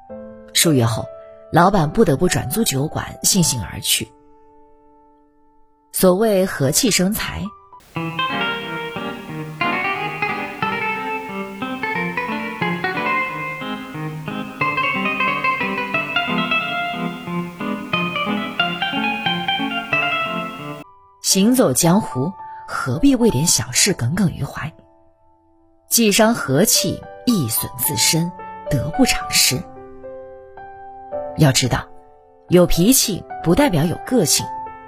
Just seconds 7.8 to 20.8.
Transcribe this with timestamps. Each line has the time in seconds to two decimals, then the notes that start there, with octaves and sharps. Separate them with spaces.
7.96 E3
8.19 C5
8.30 G3 A#3 C#4
8.41 A#4
8.63 E3
8.96 G3 A#3 C#4
9.29 D#3
9.61 G#3 B3 D4 F4
9.73 F#4
9.84 G4
9.96 D#3 G#4
10.22 G#4
10.29 G#3 B3 D4 G4
10.62 G3 A4
10.72 A#4
10.81 A4
10.96 C4
11.29 G3
11.62 C4
11.83 A4
11.95 F3 A#4
12.17 B4
12.28 A3 D4
12.39 A#4
12.61 F3 G#4
12.84 F#4
12.95 A3 D4 B4
13.06 C5
13.28 D#3
13.61 G#3 C4
13.94 D#3
14.28 G#3 C4
14.61 D3 C5
14.77 C5
14.83 C#5
14.94 G3 C4
15.05 D#5
15.20 C5
15.27 D3 C#5
15.44 C5
15.60 G3 C4 B4
15.78 B4
15.94 D3 E5
16.16 F5
16.28 F3 G#3 B3
16.38 E5
16.51 E5
16.60 D3 F5
16.94 F3 G#3 B3
17.27 F3
17.60 G#3 B3 D4
17.93 F3 D#5
18.16 D5
18.27 G#3 B3 D4
18.37 E5
18.60 F3 F5
18.82 G5
18.93 A3 C#4
19.04 G#5
19.26 F3 G5
19.48 G5
19.59 A3 C#4
19.71 F5
19.92 D3 E5
20.02 F5
20.12 E5
20.26 F3 A3 C4
20.59 D3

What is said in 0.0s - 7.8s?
数月后，老板不得不转租酒馆，悻悻而去。所谓和气生财，